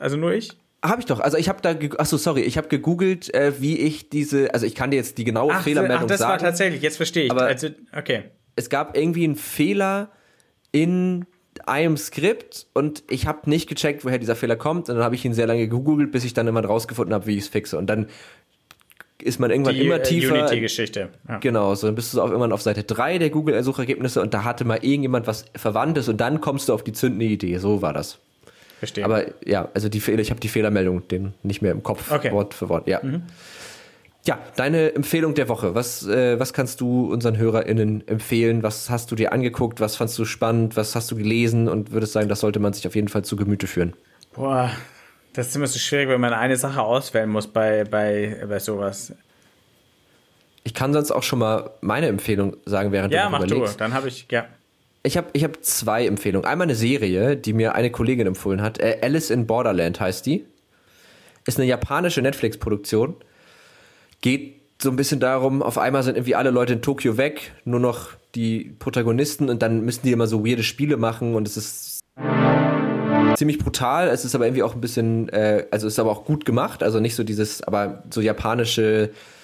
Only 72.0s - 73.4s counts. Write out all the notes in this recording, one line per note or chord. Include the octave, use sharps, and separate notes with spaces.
C3 D#3 A3 D4
A2 A3 D4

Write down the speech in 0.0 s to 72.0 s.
Also nur ich? Habe ich doch. Also ich habe da, achso, sorry, ich habe gegoogelt, äh, wie ich diese, also ich kann dir jetzt die genaue ach, Fehlermeldung ach, das sagen. das war tatsächlich, jetzt verstehe ich. Aber also, okay. Es gab irgendwie einen Fehler in einem Skript und ich habe nicht gecheckt, woher dieser Fehler kommt. Und dann habe ich ihn sehr lange gegoogelt, bis ich dann immer rausgefunden habe, wie ich es fixe. Und dann ist man irgendwann die, immer äh, tiefer. Unity-Geschichte. Ja. Genau, so dann bist du auch irgendwann auf Seite 3 der Google-Suchergebnisse und da hatte mal irgendjemand was Verwandtes und dann kommst du auf die zündende Idee. So war das. Verstehe. Aber ja, also die Fehler, ich habe die Fehlermeldung den nicht mehr im Kopf, okay. Wort für Wort, ja. Mhm. Ja, deine Empfehlung der Woche. Was, äh, was kannst du unseren HörerInnen empfehlen? Was hast du dir angeguckt? Was fandst du spannend? Was hast du gelesen? Und würdest sagen, das sollte man sich auf jeden Fall zu Gemüte führen? Boah, das ist immer so schwierig, wenn man eine Sache auswählen muss bei, bei, bei sowas. Ich kann sonst auch schon mal meine Empfehlung sagen, während ja, du mach überlegst. du. Dann habe ich, ja. Ich habe ich hab zwei Empfehlungen. Einmal eine Serie, die mir eine Kollegin empfohlen hat. Äh, Alice in Borderland heißt die. Ist eine japanische Netflix-Produktion. Geht so ein bisschen darum, auf einmal sind irgendwie alle Leute in Tokio weg, nur noch die Protagonisten und dann müssen die immer so weirde Spiele machen und es ist